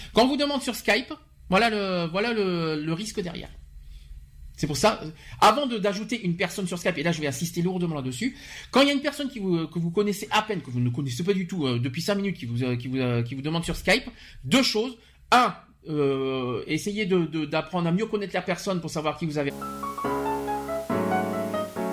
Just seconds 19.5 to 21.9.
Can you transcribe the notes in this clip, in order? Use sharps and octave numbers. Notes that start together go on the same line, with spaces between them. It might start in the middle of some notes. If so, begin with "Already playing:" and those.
Already playing: C#2 C#3 G#3 C#4
E6
C#6
C#6
C#2 C#3 G#3 C#4 B5
A5
G#5
E5
G#2 F#3 A3 C#4 E5
F#5
E5
D#5
F#3 A3 C#4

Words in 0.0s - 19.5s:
Quand on vous demande sur Skype, voilà le, voilà le, le risque derrière. C'est pour ça, euh, avant de- d'ajouter une personne sur Skype, et là je vais insister lourdement là-dessus, quand il y a une personne qui vous, que vous connaissez à peine, que vous ne connaissez pas du tout euh, depuis 5 minutes, qui vous, euh, qui, vous, euh, qui vous demande sur Skype, deux choses. Un, euh, essayez de- de- d'apprendre à mieux connaître la personne pour savoir qui vous avez